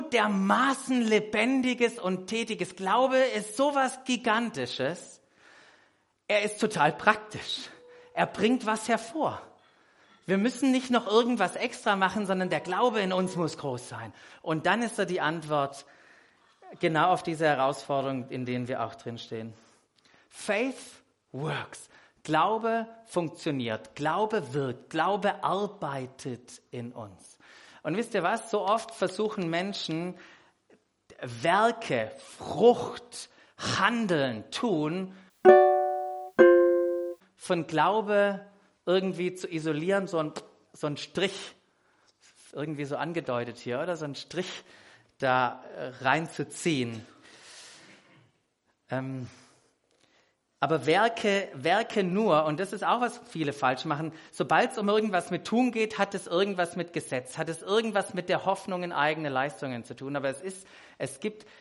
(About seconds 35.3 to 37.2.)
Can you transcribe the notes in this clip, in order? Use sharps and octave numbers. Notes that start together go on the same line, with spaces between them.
F#4 D5
F4 C5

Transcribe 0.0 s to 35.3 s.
dermaßen lebendiges und tätiges. Glaube ist so was gigantisches. Er ist total praktisch. Er bringt was hervor. Wir müssen nicht noch irgendwas extra machen, sondern der Glaube in uns muss groß sein. Und dann ist da die Antwort genau auf diese Herausforderung, in denen wir auch drinstehen. Faith works. Glaube funktioniert. Glaube wirkt. Glaube arbeitet in uns. Und wisst ihr was? So oft versuchen Menschen Werke, Frucht, Handeln, Tun